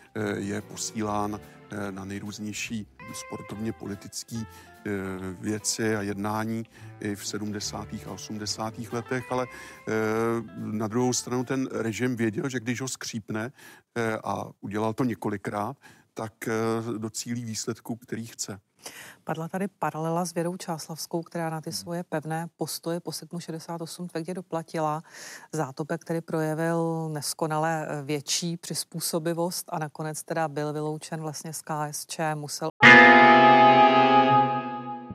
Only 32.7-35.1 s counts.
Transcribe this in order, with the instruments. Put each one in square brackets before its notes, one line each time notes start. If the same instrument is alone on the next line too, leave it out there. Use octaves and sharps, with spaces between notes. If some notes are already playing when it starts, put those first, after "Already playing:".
[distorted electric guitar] C3 [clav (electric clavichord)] A#3 B3 F4 [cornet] G#4